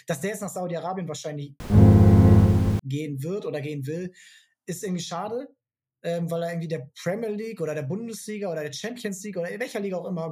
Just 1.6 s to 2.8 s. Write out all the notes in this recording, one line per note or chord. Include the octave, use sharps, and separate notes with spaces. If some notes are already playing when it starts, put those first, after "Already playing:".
G#1 F2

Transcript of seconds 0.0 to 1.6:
Dass der jetzt nach Saudi-Arabien wahrscheinlich